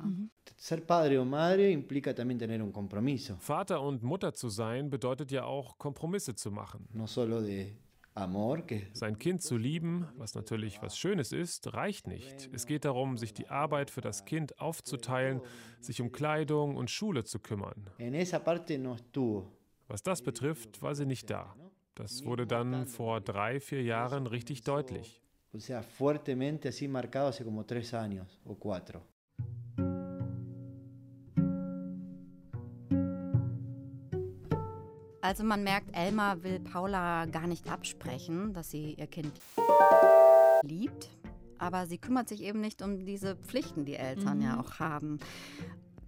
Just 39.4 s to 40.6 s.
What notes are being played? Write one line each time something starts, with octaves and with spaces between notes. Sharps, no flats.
A#4
D5
G5
E5
G4